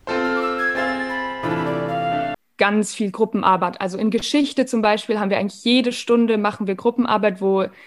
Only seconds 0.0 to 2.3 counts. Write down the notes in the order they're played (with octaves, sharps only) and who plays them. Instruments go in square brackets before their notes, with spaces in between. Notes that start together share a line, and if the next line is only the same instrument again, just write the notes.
[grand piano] C4 F4 A4 C5
[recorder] F6
D6
E6
G#6
[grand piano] C4 G#4 C5 F5 [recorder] A6
[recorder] B5
[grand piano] C3 E3 A3 D4 F4 [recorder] B5
[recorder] A5
B5
D5
F5
[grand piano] A3 D4 A4 E5